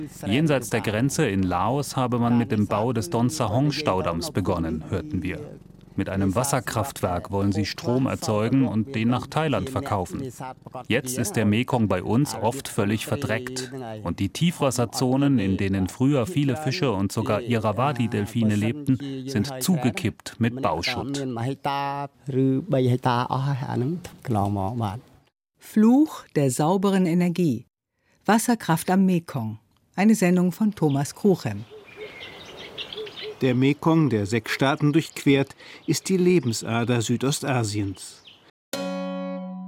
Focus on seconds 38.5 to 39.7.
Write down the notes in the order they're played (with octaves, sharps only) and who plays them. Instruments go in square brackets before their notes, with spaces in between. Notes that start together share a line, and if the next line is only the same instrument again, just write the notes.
[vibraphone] F#3 B5 [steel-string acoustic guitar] C#4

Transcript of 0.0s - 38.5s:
Jenseits der Grenze in Laos habe man mit dem Bau des Don Sahong-Staudamms begonnen, hörten wir. Mit einem Wasserkraftwerk wollen sie Strom erzeugen und den nach Thailand verkaufen. Jetzt ist der Mekong bei uns oft völlig verdreckt. Und die Tiefwasserzonen, in denen früher viele Fische und sogar Irrawaddy-Delfine lebten, sind zugekippt mit Bauschutt. Fluch der sauberen Energie. Wasserkraft am Mekong. Eine Sendung von Thomas Kruchem. Der Mekong, der sechs Staaten durchquert, ist die Lebensader Südostasiens.